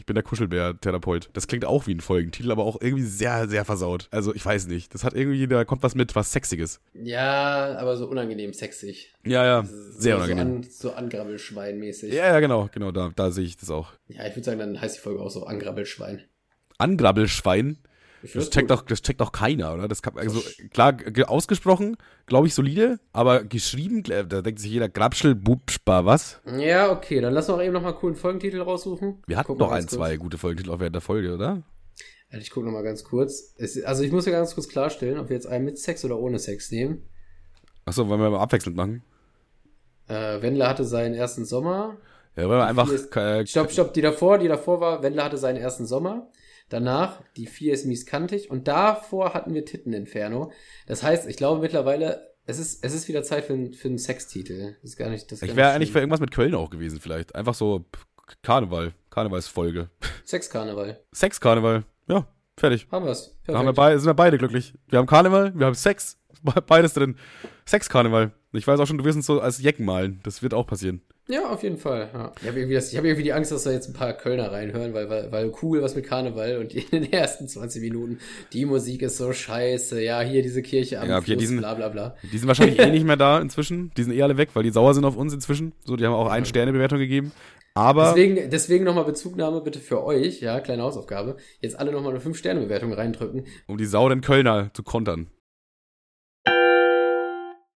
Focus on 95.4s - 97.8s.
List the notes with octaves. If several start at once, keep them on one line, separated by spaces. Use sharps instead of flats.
F4 B4 G5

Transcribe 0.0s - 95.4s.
Ich bin der Kuschelbär-Therapeut. Das klingt auch wie ein Folgentitel, aber auch irgendwie sehr, sehr versaut. Also ich weiß nicht. Das hat irgendwie, da kommt was mit, was Sexiges. Ja, aber so unangenehm sexig. Ja, ja, So- sehr so unangenehm. An, so Angrabbelschwein-mäßig. Ja, ja, genau, genau, da, da sehe ich das auch. Ja, ich würde sagen, dann heißt die Folge auch so Angrabbelschwein. Angrabbelschwein, das checkt auch, das checkt auch keiner, oder? Das kann, also, klar, ge- ausgesprochen, glaube ich, solide, aber geschrieben, äh, da denkt sich jeder Grabschel, Bubspa, was? Ja, okay, dann lass doch eben noch mal einen coolen Folgentitel raussuchen. Wir hatten doch mal ein, zwei kurz. gute Folgentitel auch während der Folge, oder? Also ich gucke noch mal ganz kurz. Es, also ich muss ja ganz kurz klarstellen, ob wir jetzt einen mit Sex oder ohne Sex nehmen. Achso, wollen wir mal abwechselnd machen? Äh, Wendler hatte seinen ersten Sommer. Ja, wollen wir einfach, ist- äh, Stopp, stopp, die davor, die davor war, Wendler hatte seinen ersten Sommer. Danach, die vier ist mies kantig. Und davor hatten wir Titteninferno. Das heißt, ich glaube mittlerweile, es ist, es ist wieder Zeit für, einen- für einen Sextitel. Das ist gar nicht, das ich wäre eigentlich für irgendwas mit Köln auch gewesen, vielleicht. Einfach so Karneval, Karnevalsfolge. Sexkarneval. Sex-Karneval, ja, fertig. Haben wir's. Da haben wir beide, sind wir beide glücklich. Wir haben Karneval, wir haben Sex, beides drin. Sex-Karneval. Ich weiß auch schon, du wirst uns so als Jecken malen. Das wird auch passieren. Ja, auf jeden Fall. Ja. Ich habe irgendwie, das- ich hab irgendwie die Angst, dass da jetzt ein paar Kölner reinhören, weil, weil, weil cool was mit Karneval und in den ersten 20 Minuten, die Musik ist so scheiße, ja, hier diese Kirche am Ja, okay, Fluss, diesen- bla bla bla. Die sind wahrscheinlich eh nicht mehr da inzwischen. Die sind eh alle weg, weil die sauer sind auf uns inzwischen. So, die haben auch eine Sternebewertung gegeben. Aber Deswegen, deswegen nochmal Bezugnahme bitte für euch, ja, kleine Hausaufgabe. Jetzt alle nochmal eine 5-Sterne-Bewertung reindrücken, um die sauren Kölner zu kontern.